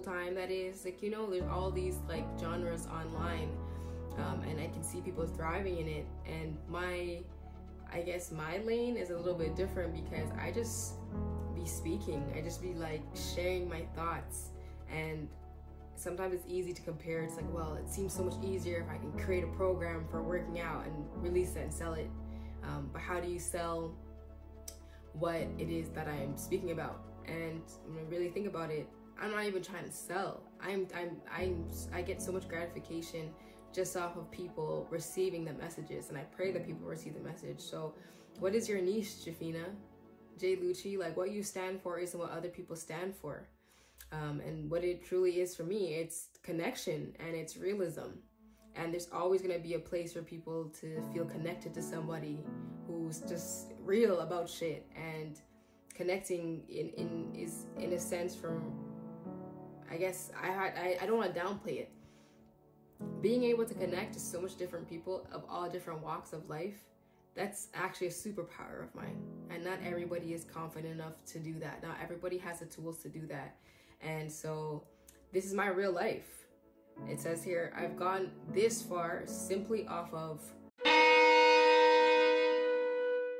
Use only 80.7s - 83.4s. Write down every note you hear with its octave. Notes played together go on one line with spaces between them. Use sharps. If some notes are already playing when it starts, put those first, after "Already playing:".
D#4 B4